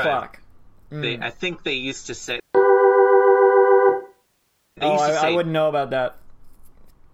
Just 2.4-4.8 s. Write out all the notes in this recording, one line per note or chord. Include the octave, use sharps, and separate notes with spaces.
G4 B4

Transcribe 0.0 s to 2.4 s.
clock. They, Mm. I think they used to say.